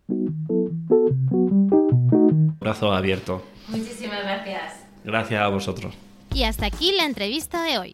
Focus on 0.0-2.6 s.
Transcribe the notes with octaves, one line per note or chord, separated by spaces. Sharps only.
G3 B3 D#4 F#4
D#3
F#3 B3 E4 A4
E3
B3 F#4 A4
C3
F#3 B3 F#4
G3
D#4 G4
B2
A3 D#4 F#4
D#3